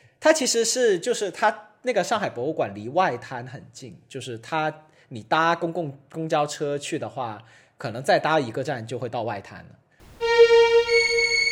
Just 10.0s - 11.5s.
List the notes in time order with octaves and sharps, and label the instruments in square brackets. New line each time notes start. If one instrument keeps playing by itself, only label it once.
[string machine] A#4
C#7